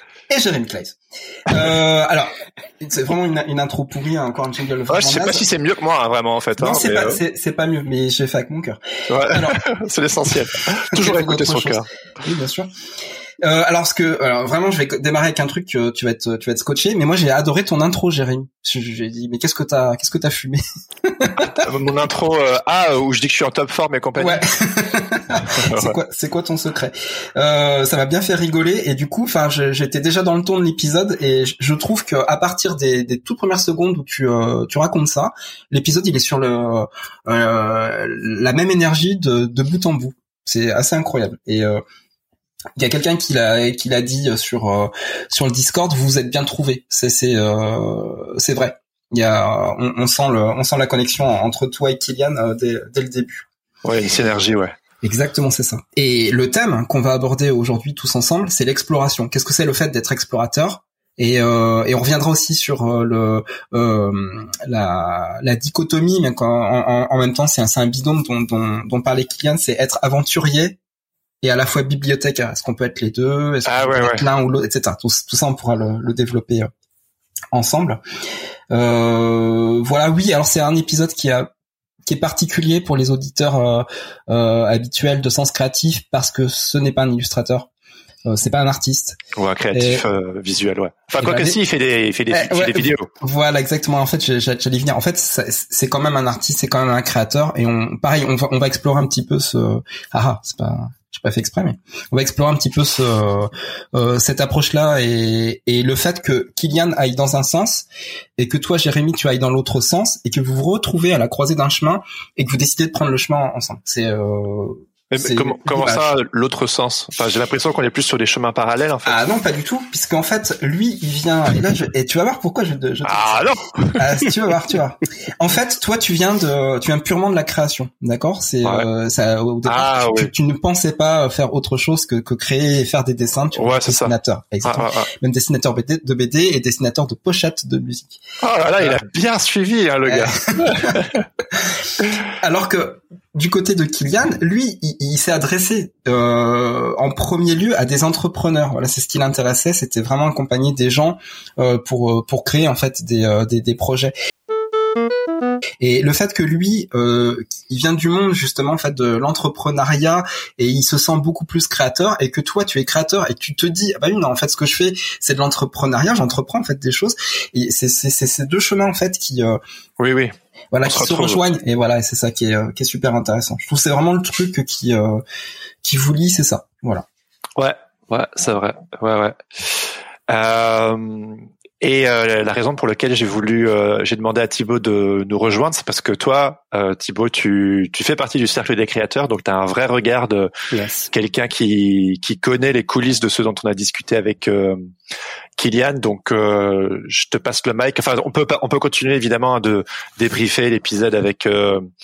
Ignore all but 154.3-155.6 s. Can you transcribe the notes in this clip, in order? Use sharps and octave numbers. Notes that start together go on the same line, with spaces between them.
A4
A4
A#3
B4
E4
B3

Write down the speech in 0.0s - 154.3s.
et Jérémy Claes. Euh, alors, c'est vraiment une, une, intro pourrie, hein, encore un jingle. Ouais, je sais pas si c'est mieux que moi, hein, vraiment, en fait. Non, hein, c'est pas, euh... c'est pas mieux, mais j'ai fait avec mon cœur. Ouais. c'est l'essentiel. Toujours écouter son cœur. Oui, bien sûr. Euh, alors ce que alors vraiment je vais démarrer avec un truc que tu vas être tu vas être scotché mais moi j'ai adoré ton intro Jérémy j'ai dit mais qu'est-ce que t'as qu'est-ce que t'as fumé? Mon intro euh, ah où je dis que je suis en top forme et compagnie. Ouais. C'est quoi c'est quoi ton secret? Euh, ça m'a bien fait rigoler et du coup enfin j'étais déjà dans le ton de l'épisode et je trouve que à partir des, des toutes premières secondes où tu euh, tu racontes ça l'épisode il est sur le euh, la même énergie de, de bout en bout. C'est assez incroyable. Et il y a quelqu'un qui l'a qui l'a dit sur euh, sur le Discord vous êtes bien trouvé c'est c'est euh, c'est vrai il y a on, on, sent le on sent la connexion entre toi et Kylian euh, dès, dès le début ouais une synergie ouais exactement c'est ça et le thème qu'on va aborder aujourd'hui tous ensemble c'est l'exploration qu'est-ce que c'est le fait d'être explorateur? Et, euh, et on reviendra aussi sur le euh, la, la dichotomie mais en, en, en même temps c'est un, un bidon dont, dont, dont parlait Kylian c'est être aventurier et à la fois bibliothécaire. Est-ce qu'on peut être les deux? Est-ce qu'on ah, peut ouais, être ouais. l'un ou l'autre, etc. Tout, tout, ça, on pourra le, le développer euh, ensemble. Euh, voilà, oui. Alors c'est un épisode qui a qui est particulier pour les auditeurs euh, euh, habituels de sens créatif parce que ce n'est pas un illustrateur. Euh, c'est pas un artiste. Ouais, créatif et, euh, visuel, ouais. Enfin, quoi que si, il fait des, il fait des, eh, il fait des vidéos. Voilà, exactement. En fait, j'allais venir. En fait, c'est quand même un artiste, c'est quand même un créateur, et on, pareil, on va, on va explorer un petit peu ce. Ah, ah c'est pas, j'ai pas fait exprès, mais on va explorer un petit peu euh, cette approche-là et, et le fait que Kylian aille dans un sens et que toi, Jérémy, tu ailles dans l'autre sens et que vous vous retrouvez à la croisée d'un chemin et que vous décidez de prendre le chemin ensemble. C'est euh, comment, comment ça, l'autre sens? Enfin, j'ai l'impression qu'on est plus sur des chemins parallèles, en fait. Ah non, pas du tout, puisqu'en fait, lui, il vient. Et là, je, et tu vas voir pourquoi je. je ah non. Ah, tu vas voir, tu vois. En fait, toi, tu viens de, tu viens purement de la création, d'accord? C'est euh, ça. Au départ, ah, tu, ne pensais pas faire autre chose que, que créer et faire des dessins. Tu ouais, c'est dessinateur, exactement. Ah, Même dessinateur de BD et dessinateur de pochettes de musique. Oh là là, il a bien suivi, hein, le gars. Alors que du côté de Kylian, lui, il, s'est adressé euh, en premier lieu à des entrepreneurs. Voilà, c'est ce qui l'intéressait. C'était vraiment accompagner des gens euh, pour euh, pour créer en fait des, des, des projets.